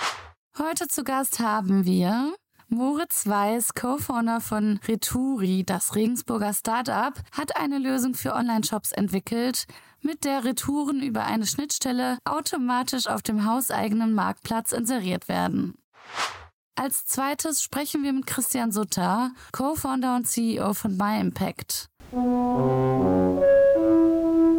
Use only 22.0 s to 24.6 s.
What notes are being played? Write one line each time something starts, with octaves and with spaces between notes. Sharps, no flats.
B3
C3
F#2
C#5
E4
E4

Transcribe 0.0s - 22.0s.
Heute zu Gast haben wir Moritz Weiß, Co-Founder von Returi, das Regensburger Startup, hat eine Lösung für Online-Shops entwickelt, mit der Retouren über eine Schnittstelle automatisch auf dem hauseigenen Marktplatz inseriert werden. Als zweites sprechen wir mit Christian Sutter, Co-Founder und CEO von MyImpact.